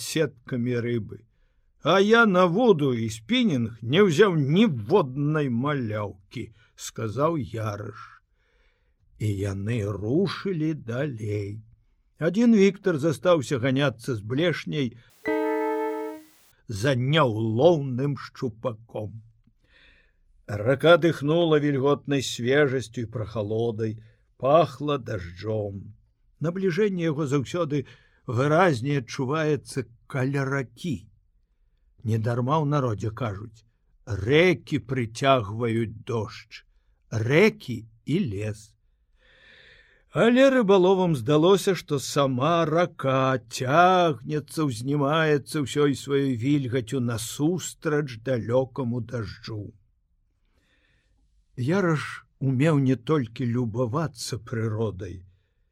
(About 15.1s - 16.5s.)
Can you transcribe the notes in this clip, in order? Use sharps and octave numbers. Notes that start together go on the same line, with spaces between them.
D#4 A4 B6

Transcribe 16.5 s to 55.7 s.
за няўлоўным шчупаком. Рака дыхнула вільготнай свежасцю і прахалодай пахла дажджом набліжэнне яго заўсёды выразней адчуваецца каля ракі. Недарма ў народзе кажуць: рэкі прыцягваюць дождж, рэкі і лес. Але рыбаловам здалося, што сама рака цягнецца, узнімаецца ўсёй сваёй вільгацю насустрач далёкаму дажджу. Яраш умеў не толькі любавацца прыродай,